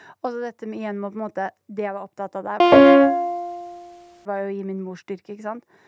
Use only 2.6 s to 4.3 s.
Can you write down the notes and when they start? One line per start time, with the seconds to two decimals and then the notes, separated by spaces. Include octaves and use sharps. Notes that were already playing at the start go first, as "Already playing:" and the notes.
Already playing: F4
2.72 C#4